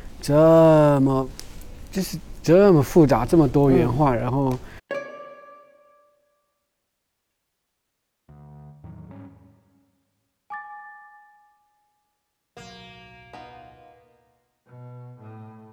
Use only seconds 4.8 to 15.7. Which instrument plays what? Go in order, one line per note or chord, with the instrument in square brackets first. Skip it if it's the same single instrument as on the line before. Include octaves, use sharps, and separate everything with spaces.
[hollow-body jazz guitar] C#5 D5
[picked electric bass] D2
E2 A2 D#3 F#3
G#2 G3 G#3 C#4
[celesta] G#5 D6 A6
[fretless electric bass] D1 B1 F#3 [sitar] A#3
[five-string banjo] B3 D#4 F4
[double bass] B2
A2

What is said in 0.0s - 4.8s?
这么就是这么复杂，这么多元化，然后